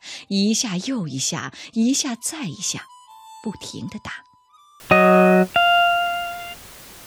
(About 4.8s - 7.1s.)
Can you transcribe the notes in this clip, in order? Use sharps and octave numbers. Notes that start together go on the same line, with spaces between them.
F#3 D#5
F5